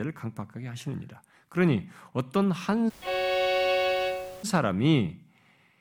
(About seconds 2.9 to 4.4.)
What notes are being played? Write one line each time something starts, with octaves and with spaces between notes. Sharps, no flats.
F#4 C#5